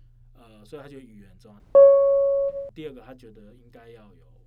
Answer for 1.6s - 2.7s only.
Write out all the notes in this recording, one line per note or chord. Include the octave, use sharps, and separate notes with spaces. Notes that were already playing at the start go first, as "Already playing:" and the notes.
C#5